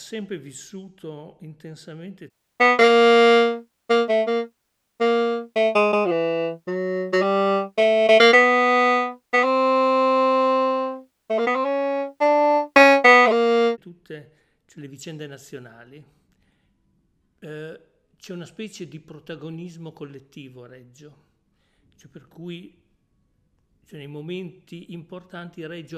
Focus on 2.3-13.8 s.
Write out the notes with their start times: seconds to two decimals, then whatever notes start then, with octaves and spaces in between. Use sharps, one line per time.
2.61 B3
2.79 A#3
3.90 A#3
4.09 A3
4.27 A#3
5.01 A#3
5.56 A3
5.75 G#3
5.93 G#3
6.06 F3
6.11 E3
6.67 F#3
7.13 F#3
7.22 G3
7.78 A3
8.09 A3
8.20 A#3
8.33 B3
9.33 B3
9.44 C4
11.30 A3
11.39 A#3
11.47 B3
11.56 C4
11.65 C#4
12.21 D4
12.76 C#4
13.04 B3
13.27 A3
13.31 A#3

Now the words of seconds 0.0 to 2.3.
sempre vissuto intensamente